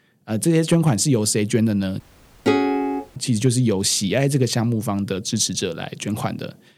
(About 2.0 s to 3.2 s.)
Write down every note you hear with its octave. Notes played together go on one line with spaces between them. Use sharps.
C#4 F#4 G#4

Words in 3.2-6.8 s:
其实就是由喜爱这个项目方的支持者来捐款的。